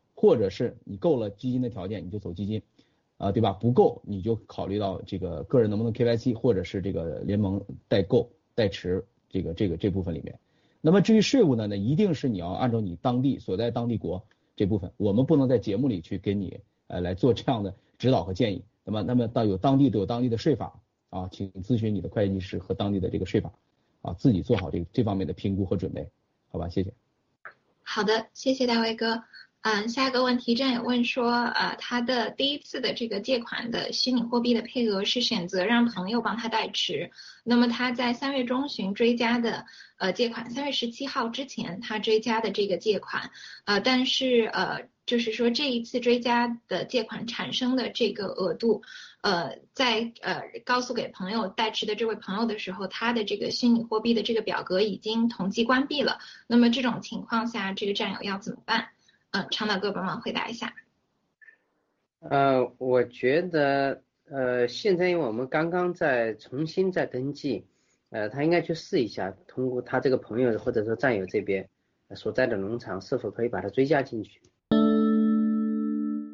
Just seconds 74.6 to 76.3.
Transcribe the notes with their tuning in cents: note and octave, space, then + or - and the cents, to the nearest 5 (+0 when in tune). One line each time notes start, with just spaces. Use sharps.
A3 +0 D4 +0